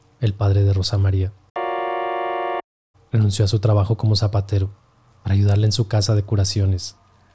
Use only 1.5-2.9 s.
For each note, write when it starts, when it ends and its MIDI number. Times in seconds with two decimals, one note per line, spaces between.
1.56 2.60 65
1.56 2.60 66
1.56 2.60 70
1.56 2.60 73
1.56 2.60 74
1.56 2.60 77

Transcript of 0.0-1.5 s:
el padre de Rosa María,